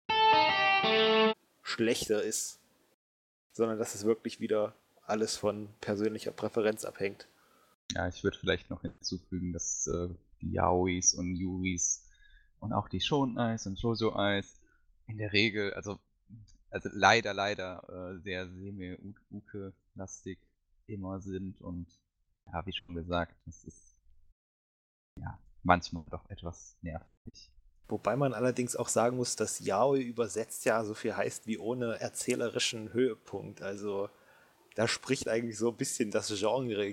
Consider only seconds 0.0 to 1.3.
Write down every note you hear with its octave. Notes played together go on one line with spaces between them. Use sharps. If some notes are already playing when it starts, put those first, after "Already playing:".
A4
D#4
G4
A3